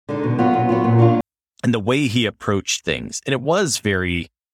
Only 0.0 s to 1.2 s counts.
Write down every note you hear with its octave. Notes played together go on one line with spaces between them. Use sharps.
D3 G#3 D#4
B2
F#3 B3 F4
B2
F#3 B3 F4
A#2
F#3 D4 F4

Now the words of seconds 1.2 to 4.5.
and the way he approached things. And it was very,